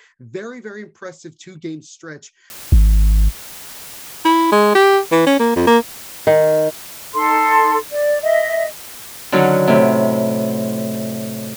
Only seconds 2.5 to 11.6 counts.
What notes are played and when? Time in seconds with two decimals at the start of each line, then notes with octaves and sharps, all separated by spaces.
2.72 G#1
4.25 E4
4.52 G#3
4.75 G4
5.12 E3
5.27 C#4
5.40 A#3
5.56 F2
5.67 A#3
6.27 D#3
7.14 D#4 A4 C6
7.92 D5
8.23 D#5 E5
9.32 D3 D#3 F#3 C#4
9.68 A2 C3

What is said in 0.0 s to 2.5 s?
Very, very impressive two game stretch